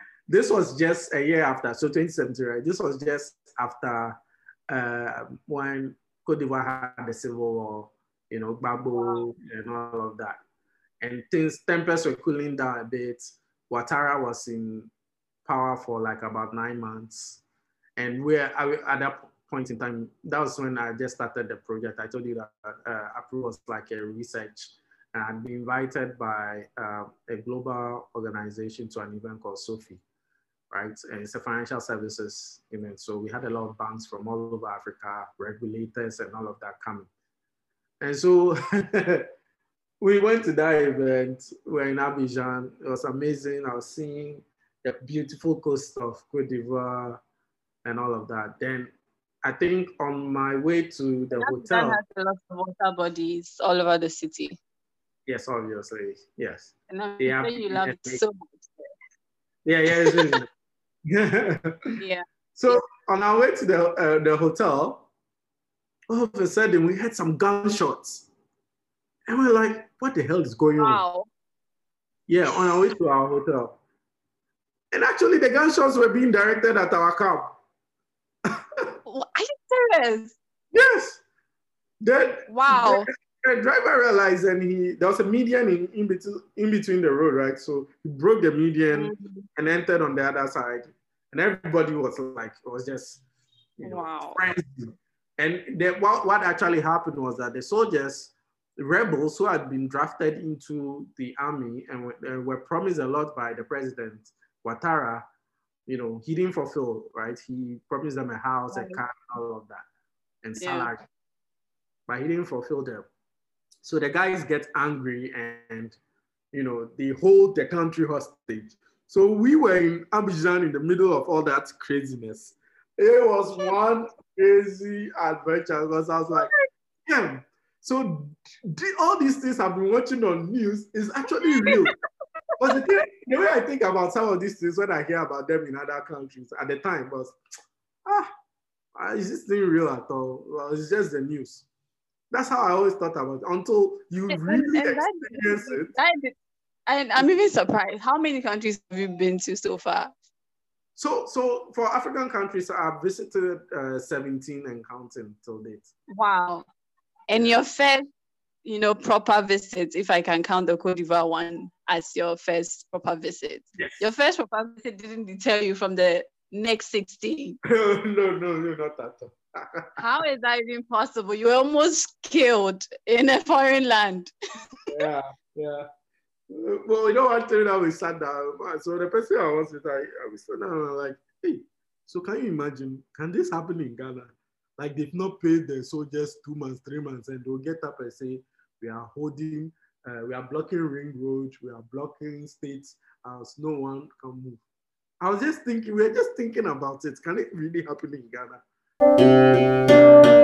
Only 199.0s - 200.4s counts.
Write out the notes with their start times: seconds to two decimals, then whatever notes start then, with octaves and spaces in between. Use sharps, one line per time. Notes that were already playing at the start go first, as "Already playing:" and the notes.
Already playing: C4 D4
199.18 C3
199.54 C3
199.88 A#3 D4
200.24 A#3 D4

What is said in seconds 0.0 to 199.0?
This was just a year after, so 2017, right? This was just after uh, when Cote d'Ivoire had the civil war, you know, Gbagbo and all of that. And things, temperatures were cooling down a bit. Ouattara was in power for like about nine months. And we're at that point in time, that was when I just started the project. I told you that uh, was like a research and I'd been invited by uh, a global organization to an event called SOFI, right? And it's a financial services event. So we had a lot of banks from all over Africa, regulators and all of that coming. And so we went to that event. We're in Abidjan. It was amazing. I was seeing the beautiful coast of Cote d'Ivoire and all of that. Then I think on my way to the hotel. has a lot of water bodies all over the city. Yes, obviously. Yes. And I'm sure you love it so much. Yeah, yeah, it's really yeah. So on our way to the uh, the hotel, all of a sudden we heard some gunshots, and we're like, "What the hell is going wow. on?" Yeah, on our way to our hotel, and actually the gunshots were being directed at our cab. Serious? Yes. That wow. The, the driver realized, and he there was a median in, in between in between the road, right? So he broke the median mm-hmm. and entered on the other side and everybody was like, it was just, you know, wow. frenzy. And then what, what actually happened was that the soldiers, the rebels who had been drafted into the army and were, were promised a lot by the president, Ouattara, you know, he didn't fulfill, right? He promised them a house, right. a car, all of that, and salary. Yeah. But he didn't fulfill them. So the guys get angry and, you know, they hold the country hostage. So we were in Abidjan in the middle of all that craziness. It was one crazy adventure because I was like, damn. So all these things I've been watching on news is actually real. but the, thing, the way I think about some of these things when I hear about them in other countries at the time was, ah, ah is this thing real at all? Well, it's just the news. That's how I always thought about it until you really and, and experience that, it. That, and I'm even surprised. How many countries have you been to so far? So, so for African countries, I've visited uh, 17 and counting till date. Wow. And your first, you know, proper visit, if I can count the Cote d'Ivoire one as your first proper visit. Yes. Your first proper visit didn't deter you from the next 16. no, no, no, not at all. How is that even possible? You were almost killed in a foreign land. yeah, yeah. Well, you know, after that we sat down. So the person I was with, I, I was sat down like, hey, so can you imagine? Can this happen in Ghana? Like they've not paid the soldiers two months, three months, and they'll get up and say, we are holding, uh, we are blocking ring roads, we are blocking states as no one can move. I was just thinking, we are just thinking about it. Can it really happen in Ghana?